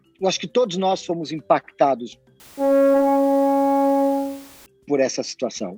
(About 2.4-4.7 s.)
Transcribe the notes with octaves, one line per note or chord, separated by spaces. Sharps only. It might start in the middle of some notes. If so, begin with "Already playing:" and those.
C#4
C#4